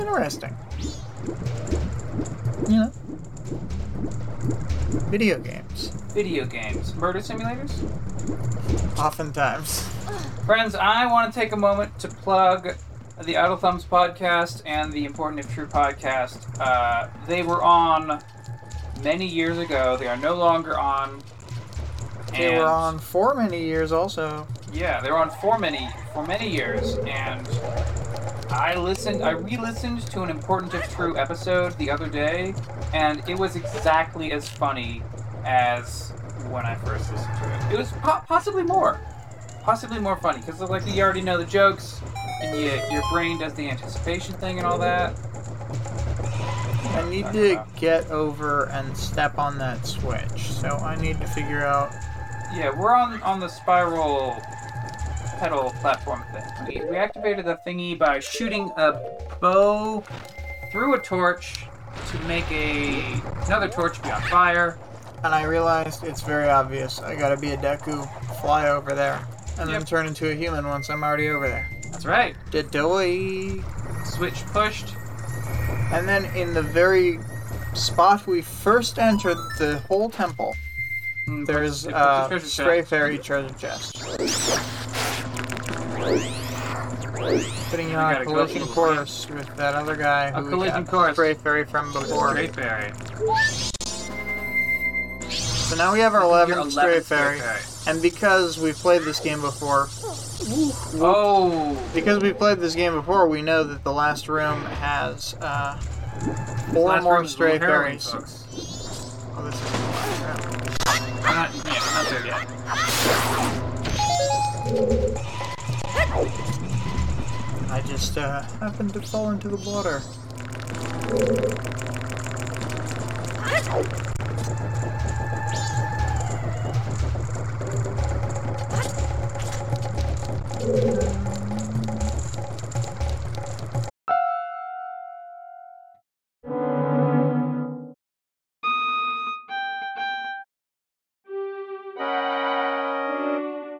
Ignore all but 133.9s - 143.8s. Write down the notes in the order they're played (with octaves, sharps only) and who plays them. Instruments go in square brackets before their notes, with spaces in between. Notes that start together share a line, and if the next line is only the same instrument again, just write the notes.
[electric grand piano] F5 F#5 E6
[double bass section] D3 D#3 B3 C#4
[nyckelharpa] D#6
G5
G5
[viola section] G4
[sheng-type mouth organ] C#4 A#4 D#5 [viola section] F#5 G5 B5
[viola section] D4 F#4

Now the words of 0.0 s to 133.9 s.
interesting. You know? Video games. Video games, murder simulators. Oftentimes. Friends, I want to take a moment to plug the Idle Thumbs podcast and the Important If True podcast. Uh, they were on many years ago. They are no longer on. They were on for many years also. Yeah, they were on for many for many years, and I listened. I re-listened to an important if true episode the other day, and it was exactly as funny as when I first listened to it. It was po- possibly more, possibly more funny because like you already know the jokes, and you, your brain does the anticipation thing and all that. I need to get over and step on that switch, so I need to figure out. Yeah, we're on on the spiral pedal platform thing. We, we activated the thingy by shooting a bow through a torch to make a another torch be on fire. And I realized it's very obvious. I gotta be a Deku, fly over there, and then turn into a human once I'm already over there. That's right. Didoy. Switch pushed. And then in the very spot we first entered the whole temple, Mm, there's a the treasure stray fairy treasure chest. Putting on a go collision course with that other guy A who collision course. stray fairy from before. Stray fairy. So now we have our Your 11th stray 11th fairy. And because we've played this game before, Oh, because we played this game before, we know that the last room has uh, four last more stray fairies. Oh, this is the last room. Not, yeah, not there yet. I just uh, happened to fall into the water.